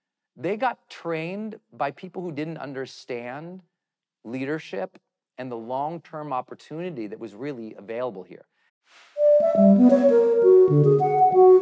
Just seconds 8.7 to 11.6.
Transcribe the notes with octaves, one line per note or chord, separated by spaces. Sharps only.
D5
E5
G3
B3
C#5
A#4
F#4
D3
G#4
F#5
F#5
F#4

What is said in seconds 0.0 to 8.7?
they got trained by people who didn't understand leadership and the long term opportunity that was really available here.